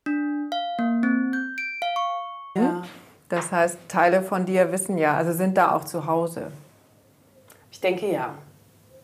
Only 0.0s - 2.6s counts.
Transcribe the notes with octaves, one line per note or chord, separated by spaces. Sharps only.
D4
F5
A#3
C4
G6
D7
F5
C#6